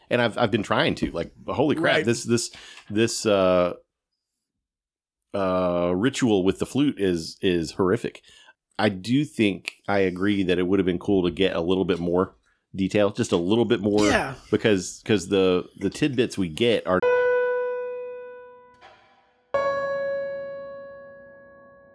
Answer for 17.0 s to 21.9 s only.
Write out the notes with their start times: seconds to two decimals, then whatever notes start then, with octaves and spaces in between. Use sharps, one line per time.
17.02 B4
19.54 C#5